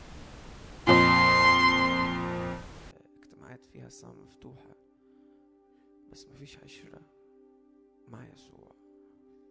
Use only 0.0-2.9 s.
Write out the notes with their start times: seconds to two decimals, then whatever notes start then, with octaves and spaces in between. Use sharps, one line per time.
0.87 F2 A#2 C6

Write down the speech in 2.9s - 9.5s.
اجتماعات فيها السماء مفتوحة. بس مفيش عشرة مع يسوع.